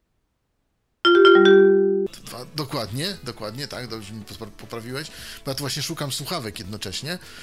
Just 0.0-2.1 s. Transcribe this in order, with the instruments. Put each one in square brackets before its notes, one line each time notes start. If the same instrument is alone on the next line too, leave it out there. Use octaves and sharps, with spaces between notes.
[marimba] F4
G4
F4
G3
G4